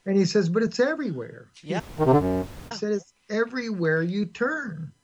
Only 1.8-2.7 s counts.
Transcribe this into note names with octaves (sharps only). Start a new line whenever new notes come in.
D#3
C3
D3
F#2